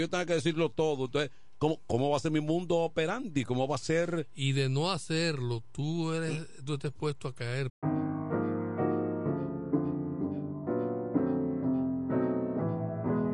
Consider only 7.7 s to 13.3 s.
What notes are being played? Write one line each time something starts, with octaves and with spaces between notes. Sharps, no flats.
G#1 F#2 D#3
G#2 F3 A#3
G#2 F3 A#3 D#4 F#4
D2 C#3 F3 A3
F#1 F2 D3 F3
G1 F#2 D3 G3
A#2 F#3 B3 D4 F4
F2 D3 F#3 A3 C4
F1 F2 C3
B2 F#3 A3 C4 D#4
A#1 A2 E3
E2 B2 G#3